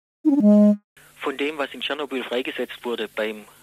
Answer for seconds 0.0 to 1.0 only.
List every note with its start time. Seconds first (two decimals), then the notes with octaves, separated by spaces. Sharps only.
0.25 D#4
0.30 C#4
0.36 D4
0.42 G#3